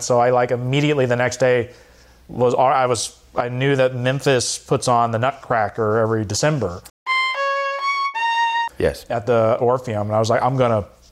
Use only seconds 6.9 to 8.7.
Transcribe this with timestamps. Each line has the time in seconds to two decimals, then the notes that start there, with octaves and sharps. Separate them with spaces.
7.07 C6
7.36 C#5
7.80 C#6
8.15 A#5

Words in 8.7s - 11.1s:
Yes. At the Orpheum, and I was like, I'm gonna